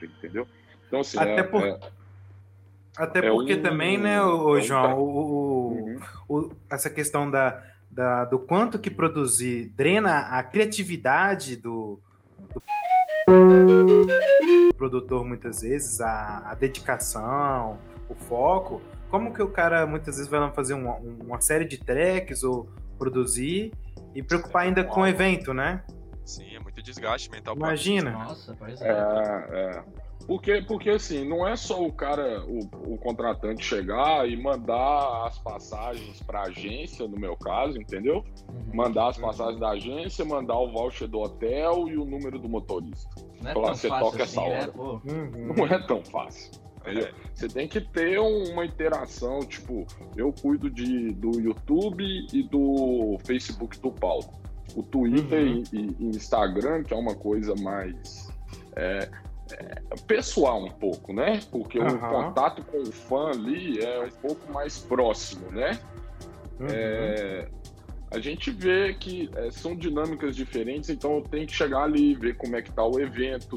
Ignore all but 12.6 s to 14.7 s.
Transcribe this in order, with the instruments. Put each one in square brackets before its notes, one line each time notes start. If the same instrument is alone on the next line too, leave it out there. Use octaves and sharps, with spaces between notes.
[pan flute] G#5
F5
F#5
D#5
[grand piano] F#3 [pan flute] C#5
[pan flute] C5
A#4
G#4
C5
D#5
C#5
D#4
F4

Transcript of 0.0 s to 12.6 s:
Entendeu? Então, assim, Até é- por- é- Até É porque um- também, né, o, é um João, o, o- Uhum. o- essa questão da, da- do quanto que produzir drena a criatividade do, do